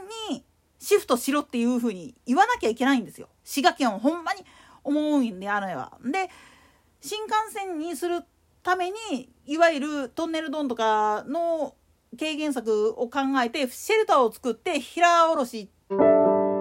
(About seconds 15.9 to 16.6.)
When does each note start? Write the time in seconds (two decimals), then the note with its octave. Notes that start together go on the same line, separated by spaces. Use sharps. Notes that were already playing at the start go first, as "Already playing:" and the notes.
Already playing: G3
15.99 D4 A4 E5
16.25 G3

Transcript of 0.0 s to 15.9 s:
にシフトしろっていうふうに言わなきゃいけないんですよ。滋賀県をほんまに思うんであれば。で新幹線にするためにいわゆるトンネルドンとかの軽減策を考えてシェルターを作って平下ろし